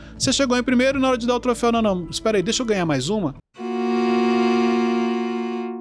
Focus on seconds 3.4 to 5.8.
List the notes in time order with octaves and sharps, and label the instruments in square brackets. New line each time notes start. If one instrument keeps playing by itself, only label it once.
[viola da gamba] A#3 F4 F#4